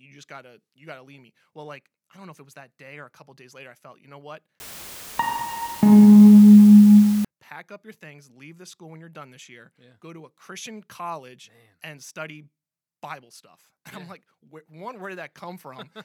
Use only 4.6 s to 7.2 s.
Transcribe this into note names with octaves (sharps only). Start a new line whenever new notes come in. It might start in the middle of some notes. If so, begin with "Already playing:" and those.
A#5
G#3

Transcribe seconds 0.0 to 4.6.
You just gotta, you gotta leave me. Well, like I don't know if it was that day or a couple days later. I felt, you know what?